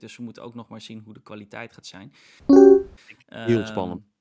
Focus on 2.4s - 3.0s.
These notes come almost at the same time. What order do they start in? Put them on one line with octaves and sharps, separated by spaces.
C#4 F#4 G4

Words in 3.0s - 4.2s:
Heel Ehm, spannend.